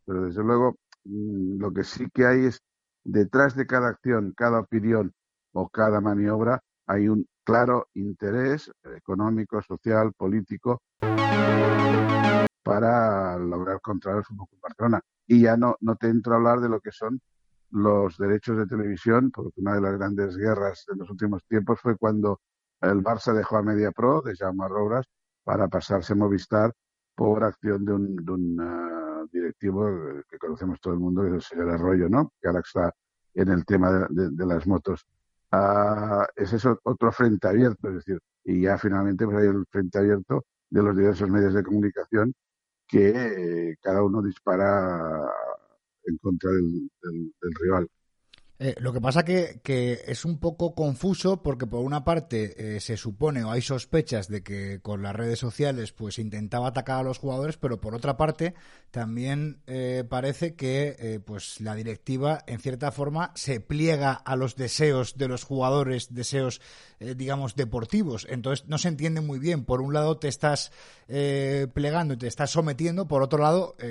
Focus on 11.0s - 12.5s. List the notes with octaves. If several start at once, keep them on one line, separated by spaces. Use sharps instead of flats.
A2
C#4
G#3
A2
A2
C#4
A2
C#4
G#3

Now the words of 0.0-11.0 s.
Pero desde luego, mm, lo que sí que hay es, detrás de cada acción, cada opinión o cada maniobra, hay un claro interés económico, social, político